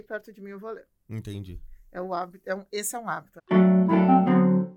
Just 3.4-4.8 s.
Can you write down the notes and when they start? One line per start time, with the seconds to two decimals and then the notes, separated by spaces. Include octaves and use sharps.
3.50 G2 F#3 A3 D4 F#4 A4
3.88 G2 F#3 A3 D4 E4 A4
4.08 C4
4.26 D3 F#3 B3 C4